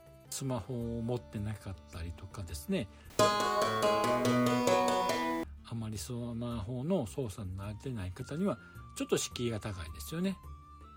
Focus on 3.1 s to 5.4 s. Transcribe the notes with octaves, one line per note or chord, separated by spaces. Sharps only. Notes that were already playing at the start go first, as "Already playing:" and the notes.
G#3
F#4
A2
G#3
B2
B2
B3
F#3
B3
E3